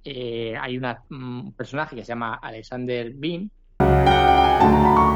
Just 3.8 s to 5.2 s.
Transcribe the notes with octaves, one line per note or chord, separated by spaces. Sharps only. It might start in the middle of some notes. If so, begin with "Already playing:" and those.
Already playing: C#2 C#3 F#3 F#5
G5
F#5
G5
G5
G#5
D2 D3 F#3 A3 A5
A#5
B5
C#6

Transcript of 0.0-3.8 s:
Eh, hay un personaje que se llama Alexander Bean,